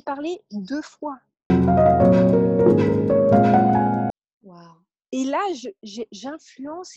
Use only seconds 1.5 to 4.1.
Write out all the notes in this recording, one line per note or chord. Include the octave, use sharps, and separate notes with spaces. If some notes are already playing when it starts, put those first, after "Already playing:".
Already playing: F2 C3 F#3 F#5
F5
D#5
F5
A#2 F#3 C4 C#5
A#4
A#4
G#2 D#3 A#3 C#4 G#4
A#4
C#5
A#2 G#3 C4 F5
F#5
G#5